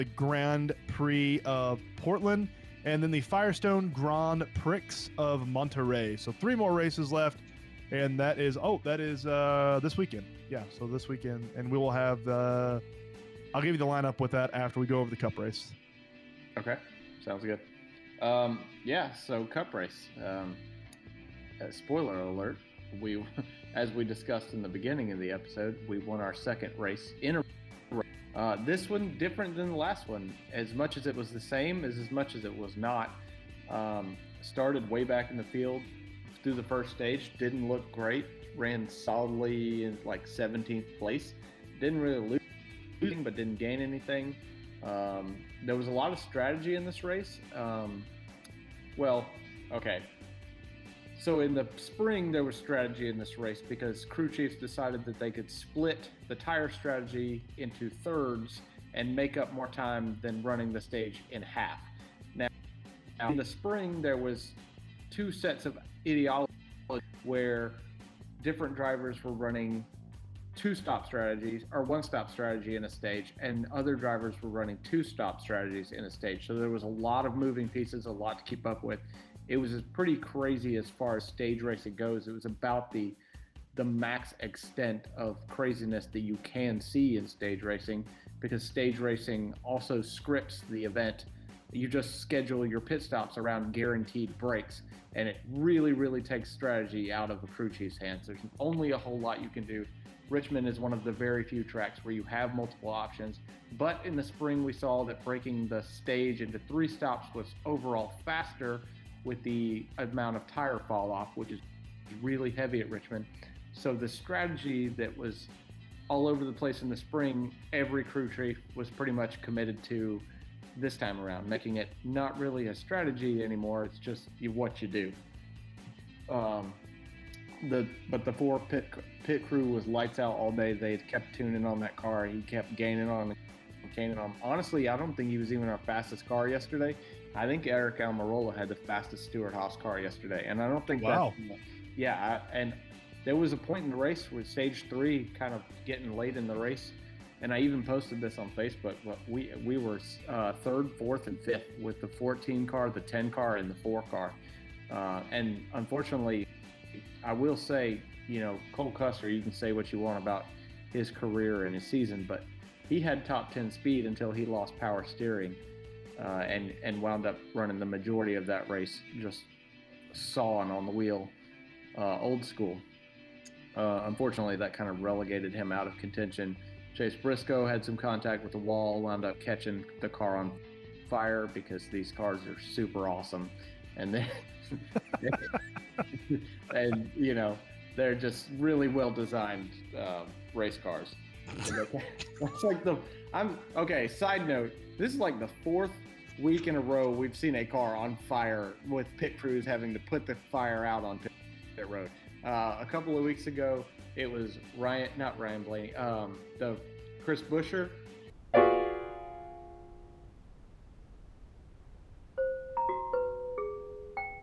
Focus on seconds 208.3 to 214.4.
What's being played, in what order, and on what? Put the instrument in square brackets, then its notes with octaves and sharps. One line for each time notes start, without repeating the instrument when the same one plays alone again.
[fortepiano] F4 F#4 G#4 B4 D5 F5
[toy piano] C5
A#5
F#4
B4
G#4
G5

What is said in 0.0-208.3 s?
the Grand Prix of Portland, and then the Firestone Grand Prix of Monterey. So three more races left, and that is oh that is uh, this weekend. Yeah, so this weekend, and we will have the. I'll give you the lineup with that after we go over the Cup race. Okay, sounds good. Um, yeah, so Cup race. Um, uh, spoiler alert: we, as we discussed in the beginning of the episode, we won our second race in a. Uh, this one different than the last one. As much as it was the same, as as much as it was not. Um, started way back in the field through the first stage. Didn't look great. Ran solidly in like 17th place. Didn't really lose but didn't gain anything. Um, there was a lot of strategy in this race. Um, well, okay. So in the spring, there was strategy in this race because crew chiefs decided that they could split the tire strategy into thirds and make up more time than running the stage in half. Now, in the spring, there was two sets of ideology where different drivers were running two stop strategies or one stop strategy in a stage, and other drivers were running two stop strategies in a stage. So there was a lot of moving pieces, a lot to keep up with. It was pretty crazy as far as stage racing goes. It was about the the max extent of craziness that you can see in stage racing because stage racing also scripts the event. You just schedule your pit stops around guaranteed breaks, and it really, really takes strategy out of a crew chief's hands. There's only a whole lot you can do Richmond is one of the very few tracks where you have multiple options. But in the spring, we saw that breaking the stage into three stops was overall faster with the amount of tire fall off, which is really heavy at Richmond. So the strategy that was all over the place in the spring, every crew chief was pretty much committed to this time around, making it not really a strategy anymore. It's just what you do. Um, the but the four pit pit crew was lights out all day. They kept tuning on that car. He kept gaining on, gaining on. Honestly, I don't think he was even our fastest car yesterday. I think Eric Almirola had the fastest Stewart-Haas car yesterday, and I don't think wow. that. Yeah, and there was a point in the race with stage three kind of getting late in the race, and I even posted this on Facebook. But we we were uh, third, fourth, and fifth with the 14 car, the 10 car, and the four car, uh, and unfortunately I will say, you know, Cole Custer, you can say what you want about his career and his season, but he had top 10 speed until he lost power steering uh, and, and wound up running the majority of that race just sawing on the wheel, uh, old school. Uh, unfortunately, that kind of relegated him out of contention. Chase Briscoe had some contact with the wall, wound up catching the car on fire because these cars are super awesome. And then and you know they're just really well designed uh, race cars. That's like the I'm okay. Side note: This is like the fourth week in a row we've seen a car on fire with pit crews having to put the fire out on pit, pit road. Uh, a couple of weeks ago, it was Ryan, not Ryan Blaney, um, the Chris Buescher